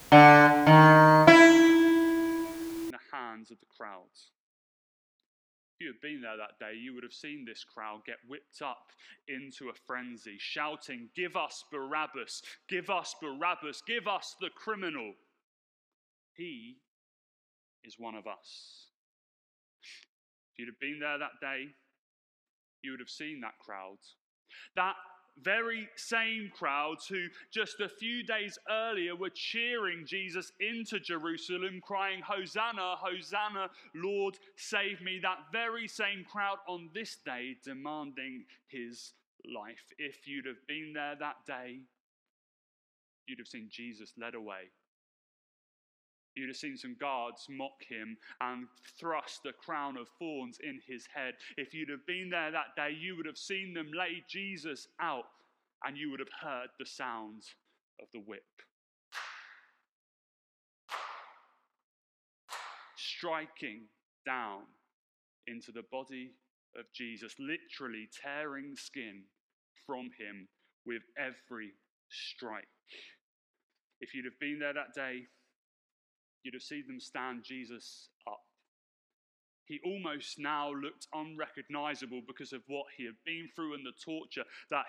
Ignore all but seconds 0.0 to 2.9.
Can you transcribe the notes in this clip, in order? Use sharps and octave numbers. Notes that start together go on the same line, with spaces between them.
D3
D#3
E4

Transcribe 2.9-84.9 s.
the hands of the crowds. If you had been there that day, you would have seen this crowd get whipped up into a frenzy, shouting, Give us Barabbas! Give us Barabbas! Give us the criminal! He is one of us. If you'd have been there that day, you would have seen that crowd. That very same crowds who just a few days earlier were cheering Jesus into Jerusalem, crying, Hosanna, Hosanna, Lord, save me. That very same crowd on this day demanding his life. If you'd have been there that day, you'd have seen Jesus led away You'd have seen some guards mock him and thrust a crown of thorns in his head. If you'd have been there that day, you would have seen them lay Jesus out and you would have heard the sound of the whip. Striking down into the body of Jesus, literally tearing skin from him with every strike. If you'd have been there that day, you'd have seen them stand Jesus up. He almost now looked unrecognizable because of what he had been through and the torture that